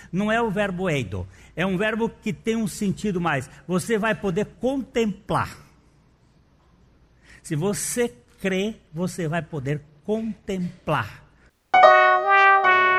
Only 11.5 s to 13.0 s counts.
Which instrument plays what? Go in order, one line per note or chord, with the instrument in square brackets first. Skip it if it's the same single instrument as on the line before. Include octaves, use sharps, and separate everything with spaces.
[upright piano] F#5
[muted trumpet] F#4 [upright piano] D#5
[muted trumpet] G4
[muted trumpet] F#4 [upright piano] F#5